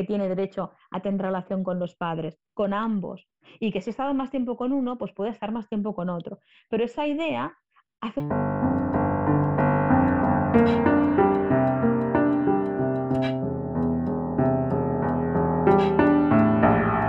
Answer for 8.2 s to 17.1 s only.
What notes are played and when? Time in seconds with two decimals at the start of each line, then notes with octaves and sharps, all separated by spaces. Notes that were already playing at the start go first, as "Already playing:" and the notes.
Already playing: D3
8.30 G1
8.62 F2
8.94 G1
9.27 D3
9.58 G1
9.90 F2
10.22 G1
10.54 A#3
10.86 D4
11.18 G3
11.50 C3
11.82 A#3
12.15 D4
12.47 G3
12.79 C3
13.10 C3
13.42 E1
13.75 E2
14.07 E1
14.38 C3
14.71 E1
15.02 E2
15.35 E1
15.67 G3
15.99 D4
16.31 A2
16.63 A#1